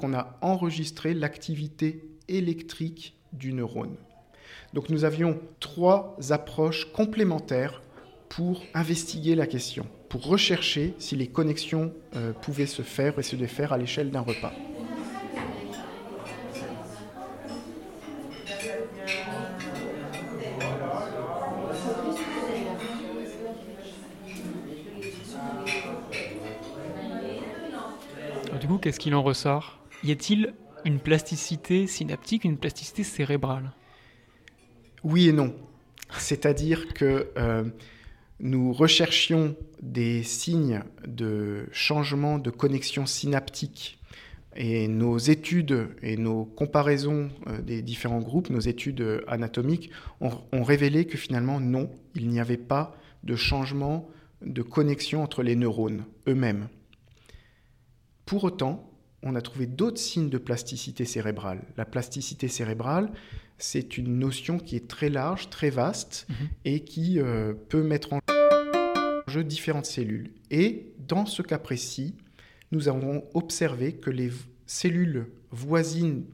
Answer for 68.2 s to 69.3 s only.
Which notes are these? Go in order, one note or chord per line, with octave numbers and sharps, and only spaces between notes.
D4 D5
D4
F4
D4